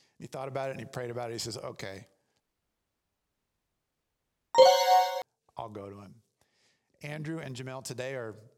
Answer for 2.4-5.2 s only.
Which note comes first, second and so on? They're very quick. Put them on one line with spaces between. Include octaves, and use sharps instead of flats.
A#5 C5 C#5 F#5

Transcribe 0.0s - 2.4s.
He thought about it and he prayed about it. He says, okay,